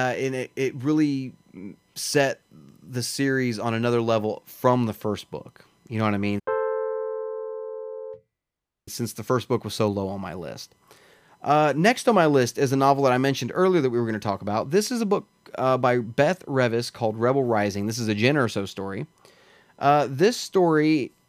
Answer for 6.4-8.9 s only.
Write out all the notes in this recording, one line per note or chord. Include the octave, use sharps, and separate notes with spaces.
A4 C5